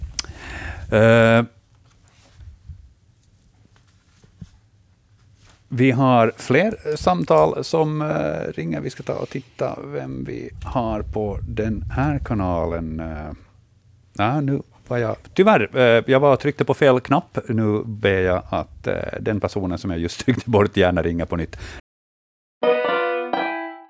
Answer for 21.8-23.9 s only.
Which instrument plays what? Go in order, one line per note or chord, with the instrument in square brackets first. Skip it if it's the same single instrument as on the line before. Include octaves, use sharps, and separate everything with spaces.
[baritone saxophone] B3 [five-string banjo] D#5
[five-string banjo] F4 D5
[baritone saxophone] E4 [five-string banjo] G5 G#5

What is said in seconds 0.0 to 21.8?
Eh, vi har fler samtal som eh, ringer. Vi ska ta och titta vem vi har på den här kanalen. Uh, nu var jag, tyvärr, eh, jag var tryckte på fel knapp. Nu ber jag att den personen som jag just tryckte bort gärna ringer på nytt.